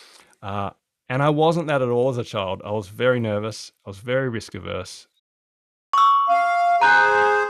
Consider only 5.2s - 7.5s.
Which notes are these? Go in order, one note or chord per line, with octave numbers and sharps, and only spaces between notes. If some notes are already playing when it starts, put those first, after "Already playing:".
C#6 E6
F5
G#4 C5 A#5 F#6 G6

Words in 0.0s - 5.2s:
Uh, and I wasn't that at all as a child. I was very nervous. I was very risk averse.